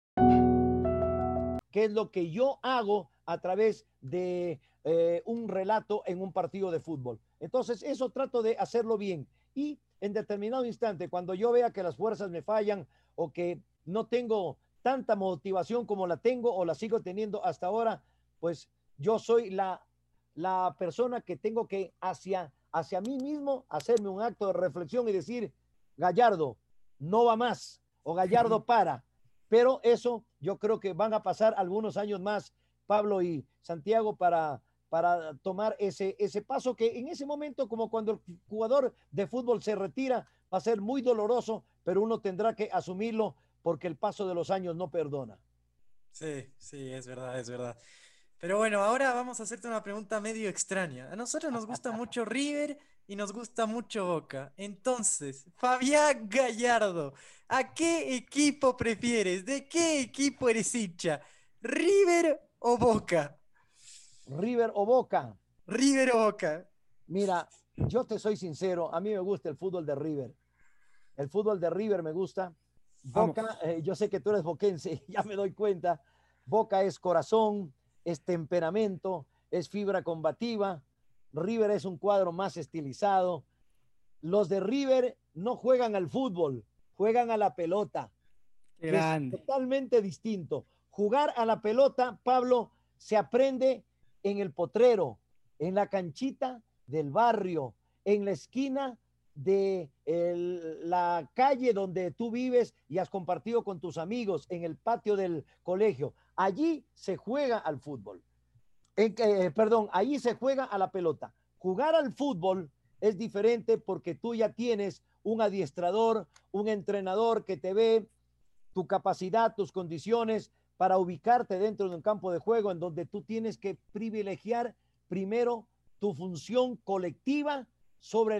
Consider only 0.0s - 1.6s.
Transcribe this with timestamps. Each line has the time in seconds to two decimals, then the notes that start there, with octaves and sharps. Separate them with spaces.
0.17 E2 B2 F#3 F#5
0.85 E5
1.02 E5
1.19 F#5
1.36 E5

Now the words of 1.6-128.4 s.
que es lo que yo hago a través de eh, un relato en un partido de fútbol. Entonces, eso trato de hacerlo bien. Y en determinado instante, cuando yo vea que las fuerzas me fallan o que no tengo tanta motivación como la tengo o la sigo teniendo hasta ahora, pues yo soy la, la persona que tengo que hacia, hacia mí mismo hacerme un acto de reflexión y decir, Gallardo, no va más o Gallardo para. Pero eso yo creo que van a pasar algunos años más, Pablo y Santiago, para para tomar ese, ese paso que en ese momento, como cuando el jugador de fútbol se retira, va a ser muy doloroso, pero uno tendrá que asumirlo porque el paso de los años no perdona. Sí, sí, es verdad, es verdad. Pero bueno, ahora vamos a hacerte una pregunta medio extraña. A nosotros nos gusta mucho River y nos gusta mucho Boca. Entonces, Fabián Gallardo, ¿a qué equipo prefieres? ¿De qué equipo eres hincha? ¿River o Boca? River o Boca. River o Boca. Mira, yo te soy sincero, a mí me gusta el fútbol de River. El fútbol de River me gusta. Boca, eh, yo sé que tú eres boquense, ya me doy cuenta. Boca es corazón, es temperamento, es fibra combativa. River es un cuadro más estilizado. Los de River no juegan al fútbol, juegan a la pelota. Es totalmente distinto. Jugar a la pelota, Pablo, se aprende en el potrero, en la canchita del barrio, en la esquina de la calle donde tú vives y has compartido con tus amigos, en el patio del colegio. Allí se juega al fútbol. En, eh, perdón, allí se juega a la pelota. Jugar al fútbol es diferente porque tú ya tienes un adiestrador, un entrenador que te ve tu capacidad, tus condiciones, para ubicarte dentro de un campo de juego en donde tú tienes que privilegiar primero tu función colectiva sobre